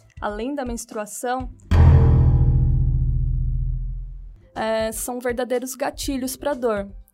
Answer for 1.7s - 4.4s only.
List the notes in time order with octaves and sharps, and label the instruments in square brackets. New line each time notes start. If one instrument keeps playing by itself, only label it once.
[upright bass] E1 C#2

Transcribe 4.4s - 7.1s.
é, são verdadeiros gatilhos para dor.